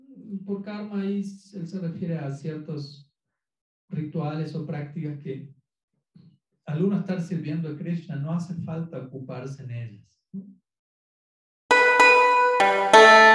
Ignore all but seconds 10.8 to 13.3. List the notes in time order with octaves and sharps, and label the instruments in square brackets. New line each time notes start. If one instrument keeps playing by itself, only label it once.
[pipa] B4
B4
G3
A3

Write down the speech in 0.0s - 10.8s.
Por karma ahí él se refiere a ciertos rituales o prácticas que al uno estar sirviendo a Krishna no hace falta ocuparse en ellas.